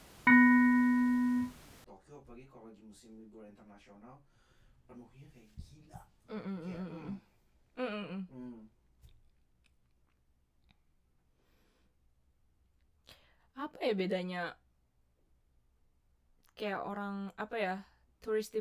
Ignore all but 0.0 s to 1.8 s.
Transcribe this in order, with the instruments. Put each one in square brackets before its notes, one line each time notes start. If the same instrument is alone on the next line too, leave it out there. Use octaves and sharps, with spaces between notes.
[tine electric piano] B3 B5 F#6 A#6 C#7